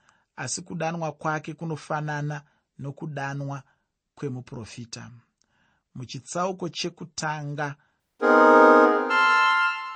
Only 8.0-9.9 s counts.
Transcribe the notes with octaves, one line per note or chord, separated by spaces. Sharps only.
B3 C4 D#4 G#4 A#4
A5 C6 E6 F6